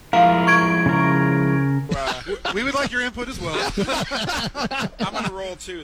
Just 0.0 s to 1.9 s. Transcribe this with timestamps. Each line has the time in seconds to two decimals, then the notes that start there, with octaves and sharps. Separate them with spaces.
0.13 F3 G#3 E4 A#4 F5
0.47 C#6 G#6 D7
0.86 C#3 A#4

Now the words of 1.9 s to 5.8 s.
Uh, We would like your input as well. I'm gonna roll too.